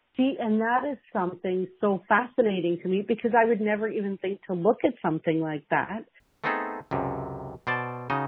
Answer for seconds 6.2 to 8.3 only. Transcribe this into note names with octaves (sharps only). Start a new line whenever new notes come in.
A3 B3 C4 D#4 G#4 A4
C#2 F#2 C3
B2 C5 D5 A5
C#3 D#4 F#4 D#5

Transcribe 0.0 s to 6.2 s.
See, and that is something so fascinating to me because I would never even think to look at something like that